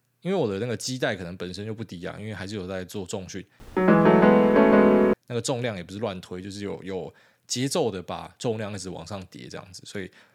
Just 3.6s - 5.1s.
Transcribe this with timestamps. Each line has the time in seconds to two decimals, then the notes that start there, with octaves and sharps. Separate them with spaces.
3.77 F#3
3.88 E3 G#3
4.05 F#3 A3
4.22 G#3 B3
4.56 A3 C#4
4.72 G#3 B3